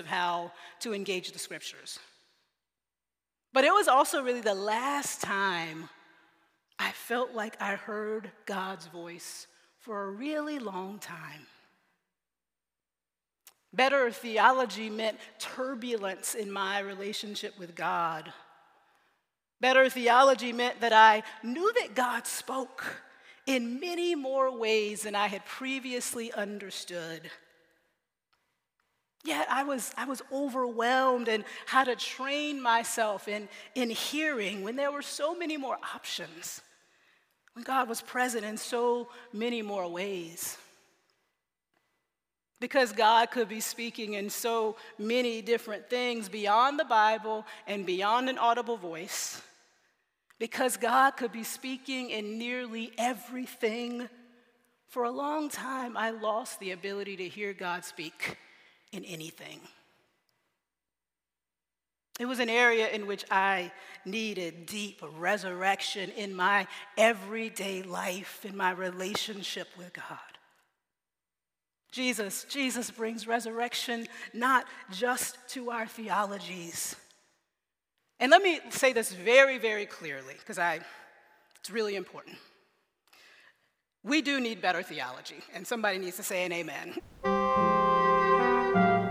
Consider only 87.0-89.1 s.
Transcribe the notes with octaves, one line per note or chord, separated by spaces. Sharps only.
G3 G4 C5
F3 G#3
B3
A2 F#3 G#3 F5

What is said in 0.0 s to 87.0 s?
how to engage the scriptures. But it was also really the last time I felt like I heard God's voice for a really long time. Better theology meant turbulence in my relationship with God. Better theology meant that I knew that God spoke in many more ways than I had previously understood. Yet I was, I was overwhelmed in how to train myself in, in hearing when there were so many more options when God was present in so many more ways. Because God could be speaking in so many different things beyond the Bible and beyond an audible voice. Because God could be speaking in nearly everything. For a long time, I lost the ability to hear God speak in anything. It was an area in which I needed deep resurrection in my everyday life, in my relationship with God. Jesus, Jesus brings resurrection not just to our theologies. And let me say this very, very clearly, because it's really important. We do need better theology, and somebody needs to say an amen.